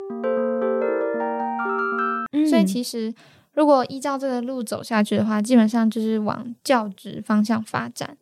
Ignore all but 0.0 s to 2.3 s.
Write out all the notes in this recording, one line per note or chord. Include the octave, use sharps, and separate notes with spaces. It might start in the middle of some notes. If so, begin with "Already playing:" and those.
Already playing: G4
A#3
A4 C5
A#3
G4 A4 C5
A#4 D5
E4
A#4 D5
A#3
G5 A#5
A#3 G5 A#5
D6 F6
G4 E6
D6 F6
A#3
E6 G6